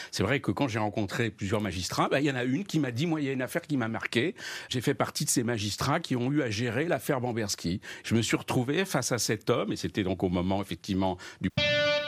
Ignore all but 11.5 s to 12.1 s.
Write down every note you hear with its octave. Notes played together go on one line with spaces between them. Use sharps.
D4